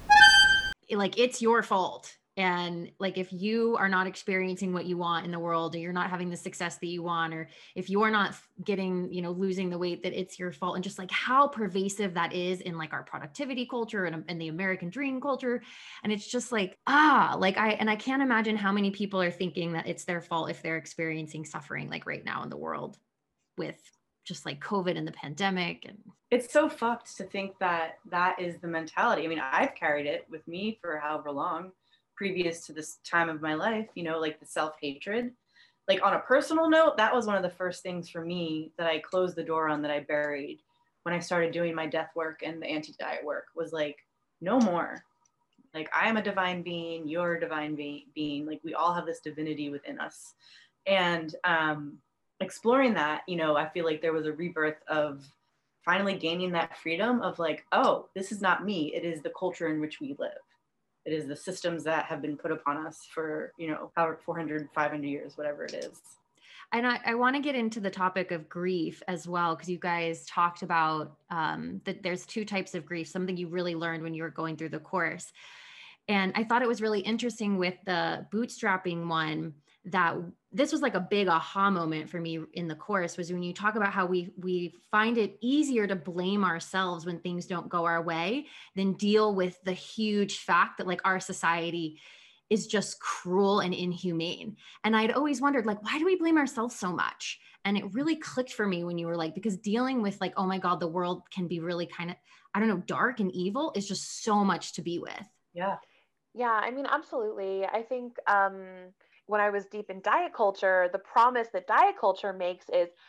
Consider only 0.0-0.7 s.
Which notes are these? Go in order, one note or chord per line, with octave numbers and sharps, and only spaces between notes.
G#5
A5
G6